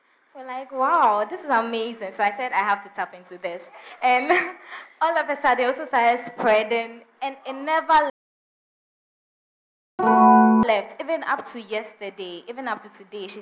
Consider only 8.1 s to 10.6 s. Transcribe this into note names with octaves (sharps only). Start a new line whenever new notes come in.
A3 F#4 B4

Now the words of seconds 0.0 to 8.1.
We're like, wow, this is amazing. So I said, I have to tap into this. And all of a sudden, also started spreading, and it never